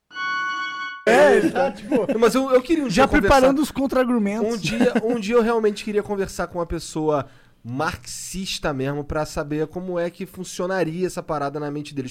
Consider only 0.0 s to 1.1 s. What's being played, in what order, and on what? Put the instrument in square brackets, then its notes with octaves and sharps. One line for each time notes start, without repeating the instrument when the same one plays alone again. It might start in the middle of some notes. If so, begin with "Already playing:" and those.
[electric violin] C#6 F#6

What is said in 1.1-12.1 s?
É, né? ele tá, tipo, Mas eu, eu queria um já dia conversar- preparando os contra-argumentos. Um dia, um dia eu realmente queria conversar com uma pessoa marxista mesmo pra saber como é que funcionaria essa parada na mente deles.